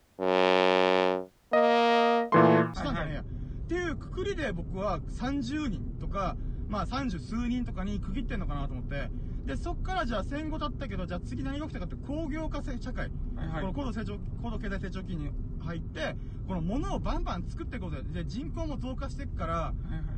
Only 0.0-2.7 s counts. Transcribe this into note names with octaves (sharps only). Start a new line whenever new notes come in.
F#2
A#3 D#5
A#2 E3 A3 C6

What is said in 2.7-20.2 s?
師団じゃねえや。はい っていうくくりで僕は30人とか、まあ30数人とかに区切ってんのかなと思って、で、そっからじゃあ戦後経ったけど、じゃあ次何が起きたかって工業化社会。はいはい。この高度成長、高度経済成長期に入って、この物をバンバン作っていくことで、で人口も増加していくから、はいはい。